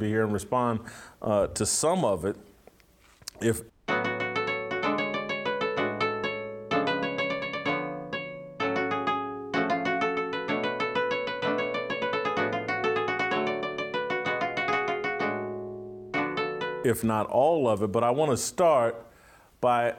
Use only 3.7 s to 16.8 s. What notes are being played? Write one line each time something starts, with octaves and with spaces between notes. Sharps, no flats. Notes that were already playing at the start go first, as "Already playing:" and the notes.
A2 F#3 B3 F#4
F#4
F#4
A4
C#5
F#4
D3 G#3 D4 A4
C#5
D5
C#5
B4
A4
A2 G#3 D4 F#4
A4
C#5
C#3 F3 G#3 D4 A4
B4
C#5
C#5
D5
C#5
D5
D3 F3 B3 C#5
C#5
A2 F#3 C#4 A4
F#4
G#4
G#4
F3 A3 C#4 F#4
F4
F#4
A4
A4
B4
B2 A3 D4 C#5
B4
A4
B4
C#5
B4
B2 A3 D4 B4
C#5
D5
C#5
B4
A4
G#4
A2 F3 B3 D4 F#4
F4
F#4
A4
G#4
F#4
F#4
D3 F#3 A3 C#5
D5
D5
D5
B4
F#4
B2 G#3 B3 F#4
F4
F#4
F#4 G#4
F4
F#4
A2 G#3 D4 F#4
D3 F3 B3 D4 F#4
A4
B4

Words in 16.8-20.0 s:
if not all of it. But I want to start by